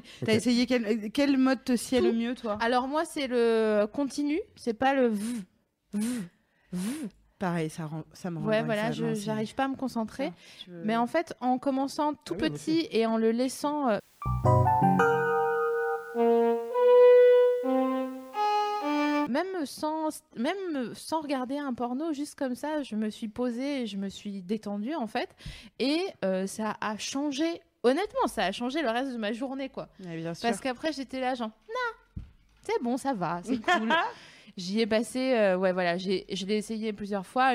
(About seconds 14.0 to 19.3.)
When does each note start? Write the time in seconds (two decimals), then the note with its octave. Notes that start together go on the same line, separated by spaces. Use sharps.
14.22 B1 D6
14.44 G2 B2 F#4 C5 D#5 B5
14.65 F#5 A5
14.82 C#3 F#3 G5
14.99 A#4 G5 D#6 F6 F#6
16.16 A#3
16.72 B4
17.64 C4
18.34 G#4
18.82 D4